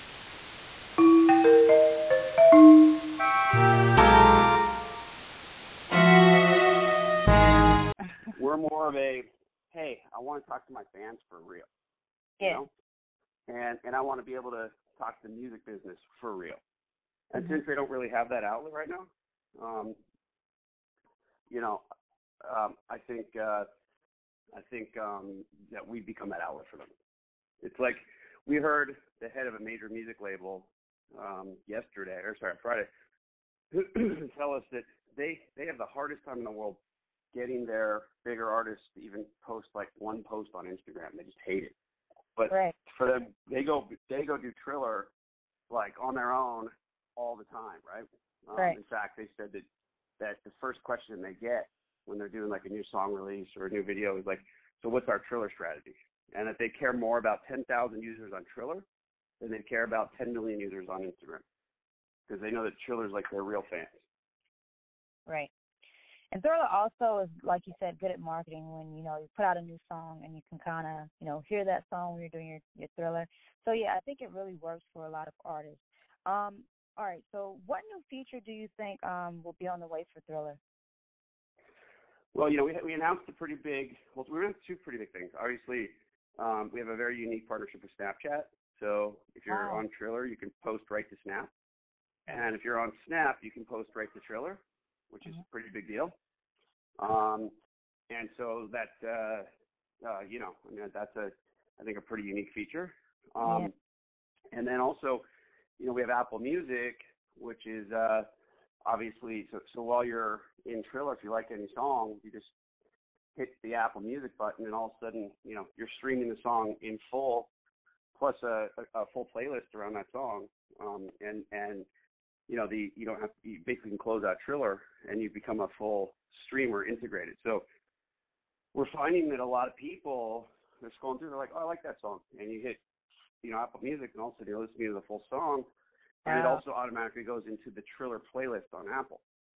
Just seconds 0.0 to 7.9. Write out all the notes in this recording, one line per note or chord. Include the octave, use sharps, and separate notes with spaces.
E4
G5
A#4
D#5
C5
E5
D#4
E5 G5 C#6
A#2 G4
B1 G#3 F4 A4 A#5 D6
F3 F4 F#4 E5
D#5
A1 D#3 G#3 G#4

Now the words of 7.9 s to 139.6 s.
We're more of a, hey, I want to talk to my fans for real. Yeah. You know? And and I want to be able to talk to the music business for real. And mm-hmm. since they don't really have that outlet right now, um, you know, um, I think uh, I think um, that we've become that outlet for them. It's like we heard the head of a major music label um, yesterday or sorry Friday tell us that they they have the hardest time in the world getting their bigger artists to even post like one post on Instagram. They just hate it. But right. for them, they go they go do Triller like on their own all the time, right? Um, right. In fact, they said that that the first question they get when they're doing like a new song release or a new video is like, so what's our Triller strategy? And that they care more about 10,000 users on Triller than they care about 10 million users on Instagram because they know that Triller's like their real fans. Right. And Thriller also is, like you said, good at marketing. When you know you put out a new song and you can kind of, you know, hear that song when you're doing your your Thriller. So yeah, I think it really works for a lot of artists. Um, all right. So what new feature do you think um will be on the way for Thriller? Well, you know, we we announced a pretty big. Well, we announced two pretty big things. Obviously, um, we have a very unique partnership with Snapchat. So if you're wow. on Triller, you can post right to Snap. And if you're on Snap, you can post right to Triller, which mm-hmm. is a pretty big deal. Um, and so that, uh, uh, you know, I mean, that's a, I think, a pretty unique feature. Um, yeah. And then also, you know, we have Apple Music, which is uh, obviously, so, so while you're in Triller, if you like any song, you just hit the Apple Music button, and all of a sudden, you know, you're streaming the song in full plus a, a, a full playlist around that song. Um, and and you know the you don't have you basically can close out Triller and you become a full streamer integrated. So we're finding that a lot of people they're scrolling through, they're like, oh, I like that song, and you hit you know Apple Music, and also you listen to the full song, and it also automatically goes into the Triller playlist on Apple.